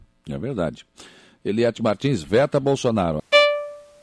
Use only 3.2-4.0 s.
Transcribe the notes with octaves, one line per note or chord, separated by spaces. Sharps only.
D5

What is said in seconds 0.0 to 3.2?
É verdade. Eliette Martins veta Bolsonaro.